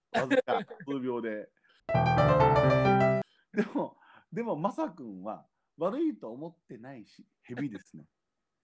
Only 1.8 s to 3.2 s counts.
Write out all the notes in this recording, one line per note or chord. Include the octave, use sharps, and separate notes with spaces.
E5
E1 G5
G5
D2 D5
C5
C2 A4
D5
C3
D5
G3 G5
E5